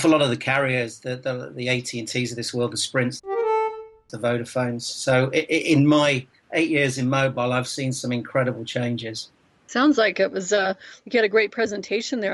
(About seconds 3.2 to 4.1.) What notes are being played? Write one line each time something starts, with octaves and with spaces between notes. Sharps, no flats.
G4
A#4
A4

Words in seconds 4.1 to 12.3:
the Vodafones. So, in my eight years in mobile, I've seen some incredible changes. Sounds like it was. Uh, you had a great presentation there.